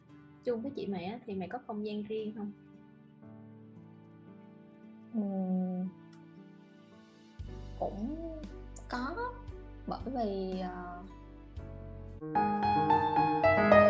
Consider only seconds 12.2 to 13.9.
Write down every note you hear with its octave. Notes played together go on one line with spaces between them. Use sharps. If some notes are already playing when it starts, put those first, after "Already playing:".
Already playing: D#3
G#3 G#5
G#5
D#3
A5
D#3 G#5
E5
G#3
D#5